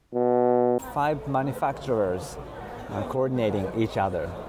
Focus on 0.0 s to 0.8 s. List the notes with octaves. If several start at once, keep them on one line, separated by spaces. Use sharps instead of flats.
B2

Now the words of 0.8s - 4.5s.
five manufacturers uh, coordinating each other.